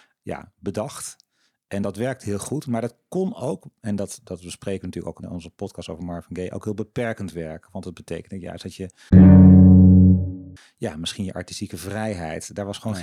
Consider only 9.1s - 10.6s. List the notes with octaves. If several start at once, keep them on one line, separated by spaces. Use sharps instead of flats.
F#2 D3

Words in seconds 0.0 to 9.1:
ja, bedacht. En dat werkt heel goed. Maar dat kon ook, en dat, dat bespreken we natuurlijk ook in onze podcast over Marvin Gaye, ook heel beperkend werken. Want het betekende juist dat je,